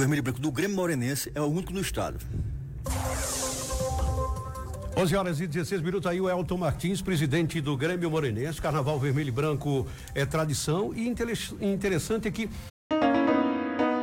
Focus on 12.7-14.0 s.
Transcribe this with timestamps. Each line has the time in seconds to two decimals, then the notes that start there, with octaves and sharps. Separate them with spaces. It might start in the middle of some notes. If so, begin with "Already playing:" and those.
12.91 D#4
13.02 A#3 C#4
13.14 C#4 E4
13.27 B3 D#4
13.79 B3 D#4